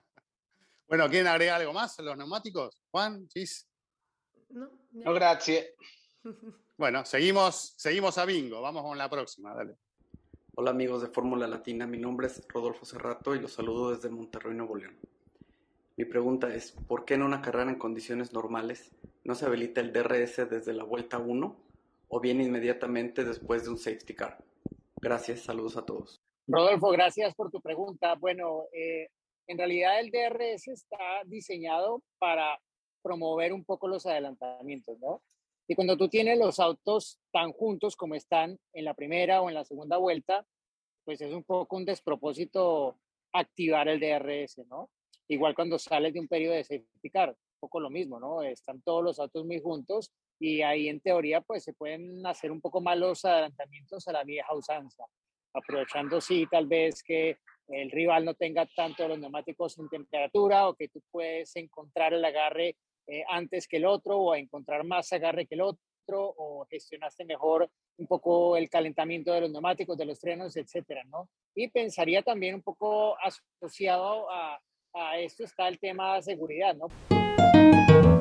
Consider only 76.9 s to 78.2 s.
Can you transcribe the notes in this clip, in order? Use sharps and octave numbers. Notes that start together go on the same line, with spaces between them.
G#4
F5
D#4
G#5
D#3
E2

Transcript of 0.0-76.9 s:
bueno, ¿quieren agregar algo más los neumáticos? Juan, Chis. No, no gracias. Bueno, seguimos, seguimos a bingo. Vamos con la próxima, dale. Hola amigos de Fórmula Latina, mi nombre es Rodolfo Cerrato y los saludo desde Monterrey, Nuevo León. Mi pregunta es, ¿por qué en una carrera en condiciones normales no se habilita el DRS desde la vuelta 1 o bien inmediatamente después de un safety car? Gracias, saludos a todos. Rodolfo, gracias por tu pregunta. Bueno, eh, en realidad el DRS está diseñado para promover un poco los adelantamientos, ¿no? Y cuando tú tienes los autos tan juntos como están en la primera o en la segunda vuelta, pues es un poco un despropósito activar el DRS, ¿no? igual cuando sales de un periodo de safety un poco lo mismo, ¿no? Están todos los autos muy juntos y ahí en teoría pues se pueden hacer un poco más los adelantamientos a la vieja usanza, aprovechando sí tal vez que el rival no tenga tanto los neumáticos en temperatura o que tú puedes encontrar el agarre eh, antes que el otro o encontrar más agarre que el otro o gestionaste mejor un poco el calentamiento de los neumáticos, de los frenos, etcétera, ¿no? Y pensaría también un poco asociado a, a esto está el tema de seguridad, ¿no?